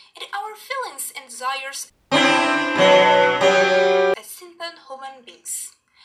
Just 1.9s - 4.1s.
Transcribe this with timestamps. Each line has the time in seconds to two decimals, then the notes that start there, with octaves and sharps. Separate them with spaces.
2.11 C4 D4 E4
2.76 B2 F#3
3.41 F#3 G3